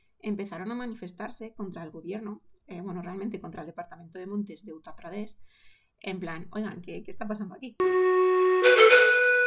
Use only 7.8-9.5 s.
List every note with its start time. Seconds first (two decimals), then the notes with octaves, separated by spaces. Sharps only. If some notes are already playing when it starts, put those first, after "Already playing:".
Already playing: F#4
8.63 B4
8.77 A4
8.90 B4